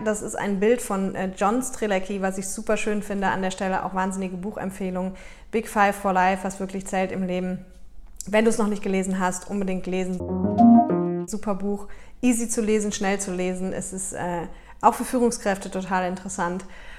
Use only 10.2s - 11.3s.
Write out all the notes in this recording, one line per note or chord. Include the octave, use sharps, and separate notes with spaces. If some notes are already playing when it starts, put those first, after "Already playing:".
Already playing: F2
F#3
G#2
A#3 C4
D#4
F3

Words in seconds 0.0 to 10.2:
Das ist ein Bild von äh, John Strelecki, was ich super schön finde. An der Stelle auch wahnsinnige Buchempfehlung. Big Five for Life, was wirklich zählt im Leben. Wenn du es noch nicht gelesen hast, unbedingt lesen.